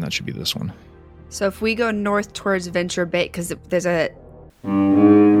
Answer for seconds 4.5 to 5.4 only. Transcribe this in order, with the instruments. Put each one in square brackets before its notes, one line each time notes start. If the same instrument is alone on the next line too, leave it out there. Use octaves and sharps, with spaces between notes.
[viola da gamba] G2
G#2